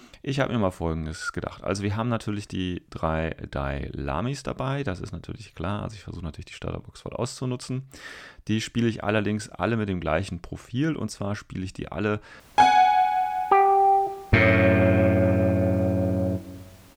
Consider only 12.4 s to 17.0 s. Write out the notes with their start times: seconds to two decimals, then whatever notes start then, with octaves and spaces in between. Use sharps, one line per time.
12.58 F#5 G#5
13.51 G4
14.33 F#2 A2